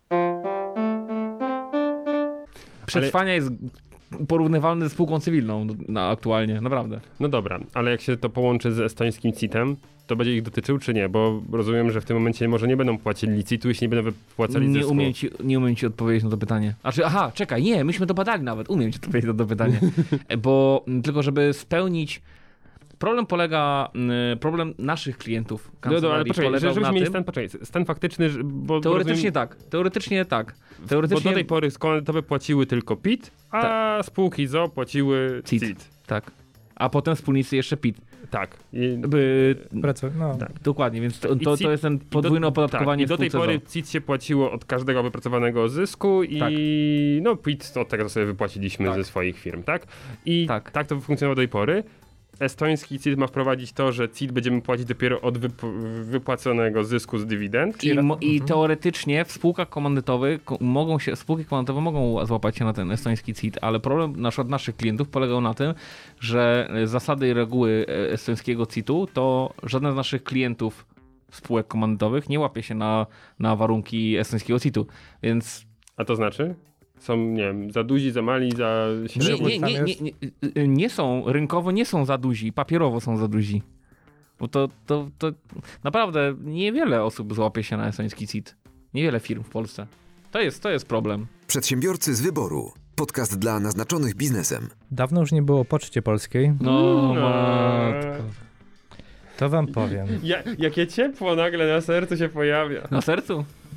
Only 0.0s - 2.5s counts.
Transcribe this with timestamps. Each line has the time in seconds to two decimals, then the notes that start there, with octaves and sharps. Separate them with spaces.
0.11 F3
0.44 G3
0.76 A3
1.09 A3
1.40 C4
1.73 D4
2.06 D4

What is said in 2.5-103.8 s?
przetrwania jest porównywalny ze spółką cywilną no, aktualnie, naprawdę. No dobra, ale jak się to połączy z estońskim CIT-em, to będzie ich dotyczył czy nie? Bo rozumiem, że w tym momencie może nie będą płacili CIT-u, jeśli nie będą wypłacali Nie zysku. umiem, ci, nie umiem ci odpowiedzieć na to pytanie. Znaczy, aha, czekaj, nie, myśmy to badali nawet. Umiem ci odpowiedzieć na to pytanie. Bo tylko, żeby spełnić. Problem polega, m, problem naszych klientów. No, no, ale kancelarii poczekaj, polegał żebyśmy na mieli tym, stan, poczekaj, stan faktyczny, że- bo Teoretycznie rozumiem, tak, teoretycznie tak. bo Teoretycznie do tej pory komandytowe płaciły tylko PIT, a spółki ZO płaciły CIT. CIT. tak. A potem wspólnicy jeszcze PIT. Tak. I, By, Pracuj, no. Tak. dokładnie, więc to, I to, to jest ten podwójne opodatkowanie tak, I do tej pory. CIT się płaciło od każdego wypracowanego zysku i Tak. no PIT od tego sobie wypłaciliśmy Tak. ze swoich firm, tak? I Tak. tak, to funkcjonowało do tej pory. Estoński CIT ma wprowadzić to, że CIT będziemy płacić dopiero od wyp- wypłaconego zysku z dywidend. I, mo, Mhm. I teoretycznie w spółkach komandytowych ko- mogą się, spółki komandytowe mogą złapać się na ten estoński CIT, ale problem na przykład naszych klientów polegał na tym, że e, zasady i reguły e, estońskiego CIT-u to żaden z naszych klientów spółek komandytowych nie łapie się na, na warunki estońskiego CIT-u, więc A to znaczy? Są, nie wiem, za duzi, za mali, za nie, nie, nie, nie, nie, są, rynkowo nie są za duzi, papierowo są za duzi. Bo to, to, to naprawdę niewiele osób złapie się na estoński CIT. Niewiele firm w Polsce. To jest, to jest problem. Przedsiębiorcy z wyboru. Podcast dla naznaczonych biznesem. Dawno już nie było Poczcie Polskiej. No, No. matko. To wam powiem. Ja, jakie ciepło nagle na sercu się pojawia. Na sercu?